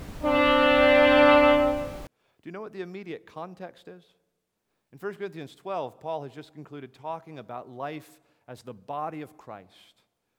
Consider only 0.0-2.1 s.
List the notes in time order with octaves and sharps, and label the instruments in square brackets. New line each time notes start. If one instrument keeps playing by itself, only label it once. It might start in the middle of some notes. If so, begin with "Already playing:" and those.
[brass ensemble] C4 D4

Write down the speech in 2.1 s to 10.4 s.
Do you know what the immediate context is? In 1 Corinthians 12, Paul has just concluded talking about life as the body of Christ.